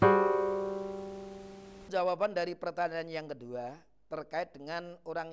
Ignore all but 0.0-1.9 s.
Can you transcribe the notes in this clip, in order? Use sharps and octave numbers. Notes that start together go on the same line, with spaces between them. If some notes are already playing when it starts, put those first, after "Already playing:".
G3 F#4 G#4 C5